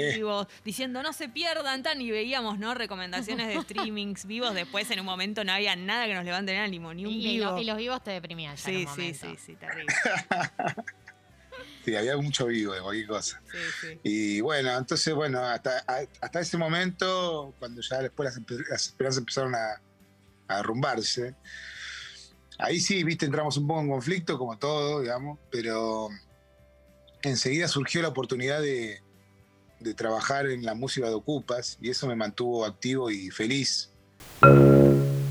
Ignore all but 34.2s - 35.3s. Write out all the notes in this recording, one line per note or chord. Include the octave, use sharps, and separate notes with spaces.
C#2 C#3